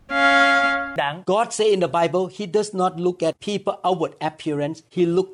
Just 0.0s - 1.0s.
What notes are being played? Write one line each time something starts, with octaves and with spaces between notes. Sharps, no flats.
C#4 F5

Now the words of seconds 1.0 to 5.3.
đắn. God say in the Bible, He does not look at people outward appearance, He look